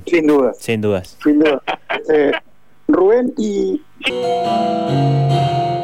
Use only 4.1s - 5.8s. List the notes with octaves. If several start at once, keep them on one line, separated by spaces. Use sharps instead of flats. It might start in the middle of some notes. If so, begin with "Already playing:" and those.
Already playing: B2 F#3
F4
A2 E3 G3
F#2 C#3 F3
F2 C3 D#3 F#3 F4